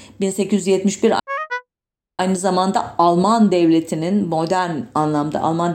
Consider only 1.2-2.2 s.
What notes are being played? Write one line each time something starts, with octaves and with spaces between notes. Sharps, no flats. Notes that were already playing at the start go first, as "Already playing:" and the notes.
C#5
D#5
B4